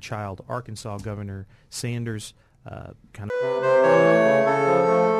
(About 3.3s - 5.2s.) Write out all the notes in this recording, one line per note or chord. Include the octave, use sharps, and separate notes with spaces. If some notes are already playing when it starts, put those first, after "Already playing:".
Already playing: B4
C3
C3 C5
E3 C#5
A3
C#3
C#3 A4
F3
A3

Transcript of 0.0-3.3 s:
Child, Arkansas Governor Sanders uh, kind